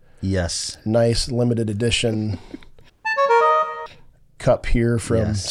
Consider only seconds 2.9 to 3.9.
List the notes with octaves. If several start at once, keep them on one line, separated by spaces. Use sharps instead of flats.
A5
C#5
A#4
D#5